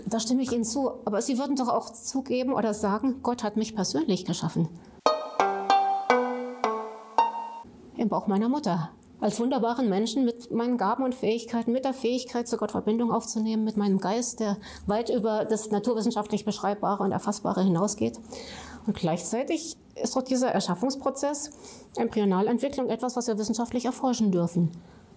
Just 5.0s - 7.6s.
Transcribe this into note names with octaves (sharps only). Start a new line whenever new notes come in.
D#5
G3
G4
B3
A3
A#5